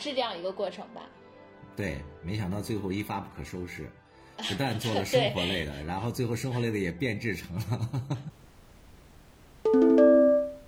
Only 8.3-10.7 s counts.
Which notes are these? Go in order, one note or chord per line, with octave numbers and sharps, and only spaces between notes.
A4
C4
E4
C4
D5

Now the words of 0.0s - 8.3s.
是这样一个过程吧？对，没想到最后一发不可收拾，不但做了 生活类的，然后最后生活类的也变质成了